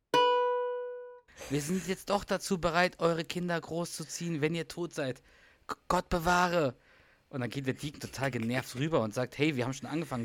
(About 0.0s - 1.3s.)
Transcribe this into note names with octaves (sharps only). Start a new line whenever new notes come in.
B4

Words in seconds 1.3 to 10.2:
Wir sind jetzt doch dazu bereit, eure Kinder großzuziehen, wenn ihr tot seid. G Gott bewahre. Und dann geht der Deacon total genervt rüber und sagt, hey, wir haben schon angefangen,